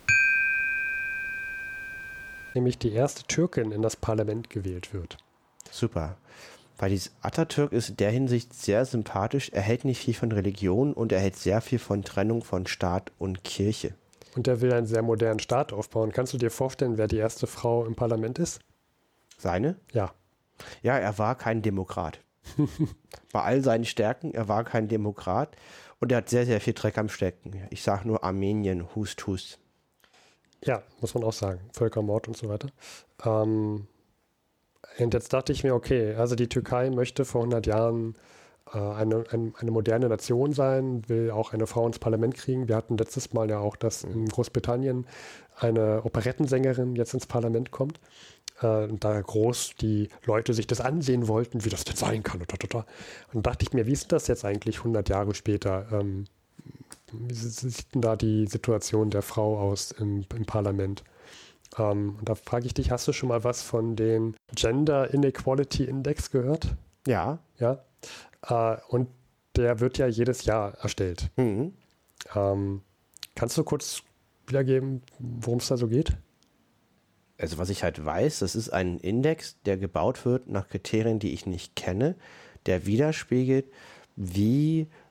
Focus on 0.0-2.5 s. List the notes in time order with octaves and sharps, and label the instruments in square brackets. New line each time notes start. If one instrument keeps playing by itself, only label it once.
[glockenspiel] G6 D7 D#7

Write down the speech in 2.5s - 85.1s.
nämlich die erste Türkin in das Parlament gewählt wird. Super. Weil dieses Atatürk ist in der Hinsicht sehr sympathisch. Er hält nicht viel von Religion und er hält sehr viel von Trennung von Staat und Kirche. Und er will einen sehr modernen Staat aufbauen. Kannst du dir vorstellen, wer die erste Frau im Parlament ist? Seine? Ja. Ja, er war kein Demokrat. Bei all seinen Stärken, er war kein Demokrat und er hat sehr, sehr viel Dreck am Stecken. Ich sage nur Armenien, Hust, Hust. Ja, muss man auch sagen. Völkermord und so weiter. Ähm, und jetzt dachte ich mir, okay, also die Türkei möchte vor 100 Jahren äh, eine, ein, eine moderne Nation sein, will auch eine Frau ins Parlament kriegen. Wir hatten letztes Mal ja auch, dass in Großbritannien eine Operettensängerin jetzt ins Parlament kommt. Äh, und da groß die Leute sich das ansehen wollten, wie das denn sein kann. Und, dachte ich mir, wie ist das jetzt eigentlich 100 Jahre später? Ähm, wie sieht denn da die Situation der Frau aus im, im Parlament? Ähm, und da frage ich dich, hast du schon mal was von dem Gender Inequality Index gehört? Ja. Ja. Äh, und der wird ja jedes Jahr erstellt. Mhm. Ähm, kannst du kurz wiedergeben, worum es da so geht? Also was ich halt weiß, das ist ein Index, der gebaut wird nach Kriterien, die ich nicht kenne, der widerspiegelt, wie